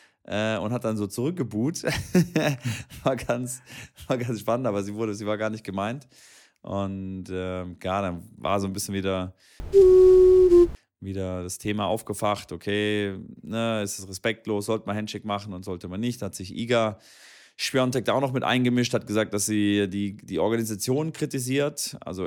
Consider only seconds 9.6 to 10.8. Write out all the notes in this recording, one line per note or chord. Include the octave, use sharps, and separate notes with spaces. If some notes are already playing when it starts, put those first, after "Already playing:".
G4
F#4
F4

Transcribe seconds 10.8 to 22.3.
wieder das Thema aufgefacht, okay, ne, ist es respektlos, sollte man Handshake machen und sollte man nicht. Da hat sich Iga Schwiontek da auch noch mit eingemischt, hat gesagt, dass sie die, die Organisation kritisiert, also